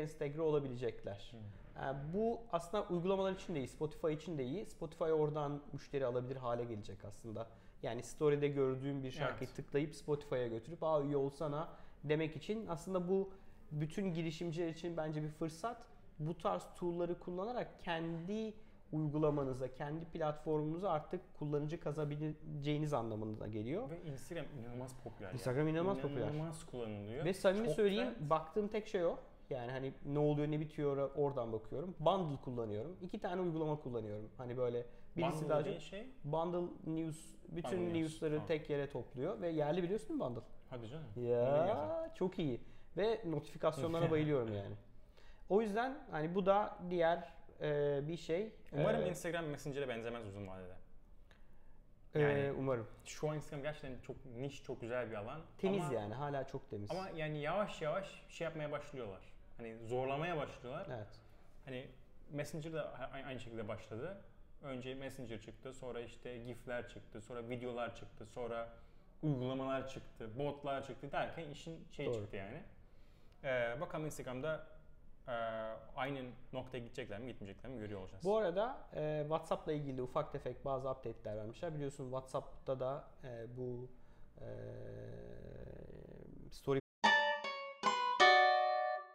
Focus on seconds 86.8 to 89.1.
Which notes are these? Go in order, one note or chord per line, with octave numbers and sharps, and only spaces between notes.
D5 A5 A#5
C#5
B4 C6
F#4 D5 D#5